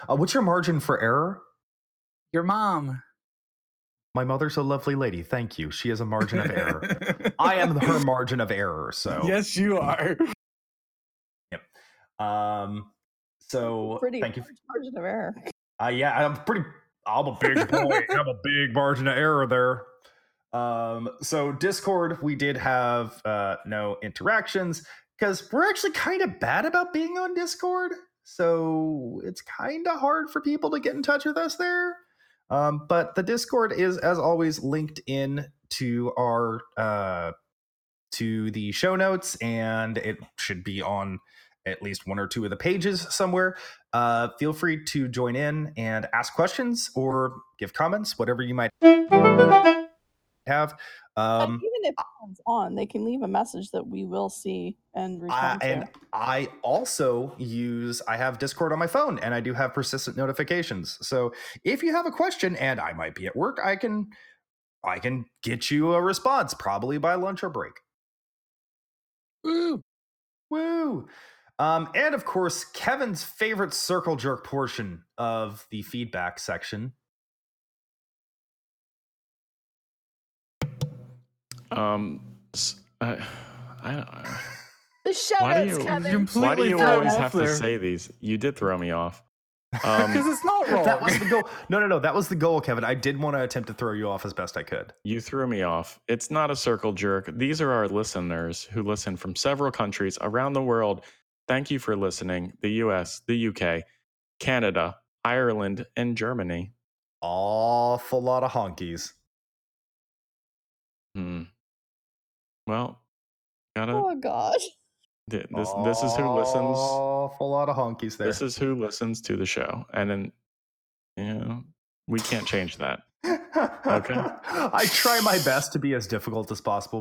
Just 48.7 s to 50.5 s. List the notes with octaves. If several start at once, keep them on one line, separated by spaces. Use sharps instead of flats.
E4
A2 E3 G3 G4
A4
B4
G4
E4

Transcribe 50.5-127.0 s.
have. Um, even if one's on, they can leave a message that we will see and I, respond to. and I also use I have Discord on my phone and I do have persistent notifications. So if you have a question and I might be at work, I can I can get you a response probably by lunch or break. Woo. Woo! Um, and of course, Kevin's favorite circle jerk portion of the feedback section. Um, s- uh, I, the shout Why do outs, you- Kevin. Why do you thrown always off have to say these? You did throw me off. Because Um, it's not wrong. That was the goal. No, no, no. That was the goal, Kevin. I did want to attempt to throw you off as best I could. you threw me off. It's not a circle jerk. These are our listeners who listen from several countries around the world. Thank you for listening. The US, the UK, Canada, Ireland, and Germany. Awful lot of honkies. Hmm. Well, gotta. oh god. th- This this is who listens. Awful lot of honkies there. This is who listens to the show, and then you know we can't change that. Okay. I try my best to be as difficult as possible.